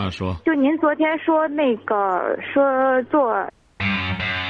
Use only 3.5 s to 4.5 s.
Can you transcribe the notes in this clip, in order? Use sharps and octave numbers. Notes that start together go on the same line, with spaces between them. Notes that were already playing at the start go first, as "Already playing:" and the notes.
G2
F#2
F#2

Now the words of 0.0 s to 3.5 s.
啊，说就您昨天说那个说做